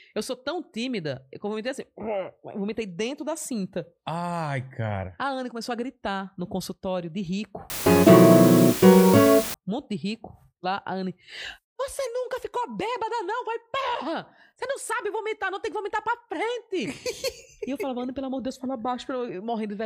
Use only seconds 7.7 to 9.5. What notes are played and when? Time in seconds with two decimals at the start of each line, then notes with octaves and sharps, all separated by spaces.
7.86 F#2 F3 C#4 G#4 G#5
8.06 B2 D#3 F3 F#3 A3 E4
8.82 F#3 G3 A#4 B4
9.13 A3 C#4 C#5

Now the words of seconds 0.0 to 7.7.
Eu sou tão tímida. Eu vomitei assim. Eu vomitei dentro da cinta. Ai, cara. A Anne começou a gritar no consultório de rico.